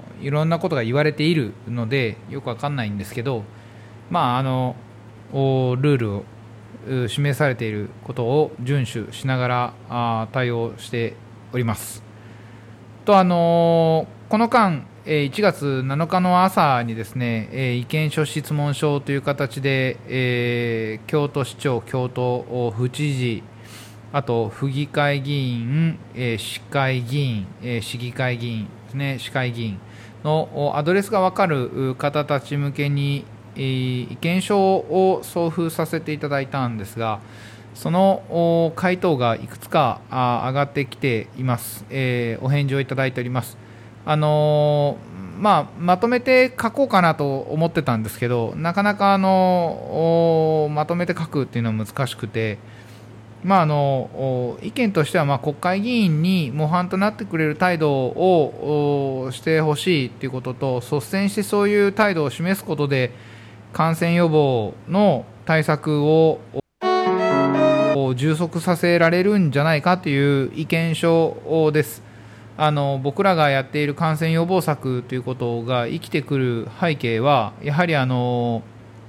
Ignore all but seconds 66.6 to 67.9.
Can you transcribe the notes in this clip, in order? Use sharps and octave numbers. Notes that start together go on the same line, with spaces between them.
A3 F#4
F#3
E5
C#3
D#4 D#5
A3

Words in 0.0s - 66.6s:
いろんなことが言われているのでよくわかんないんですけどまああのルールを示されていることを遵守しながらあ対応しております。とあのこの間1月7日の朝にですね意見書質問書という形で、えー、京都市長、京都府知事 あと府議会議員、えー、市会議員、えー、市議会議員ですね市会議員のアドレスが分かる方たち向けに、えー、意見書を送付させていただいたんですがその回答がいくつか上がってきています、えー、お返事をいただいております。あのまあ、まとめて書こうかなと思ってたんですけどなかなかあのまとめて書くっていうのは難しくて、まあ、あの意見としてはま国会議員に模範となってくれる態度をしてほしいということと率先してそういう態度を示すことで感染予防の対策を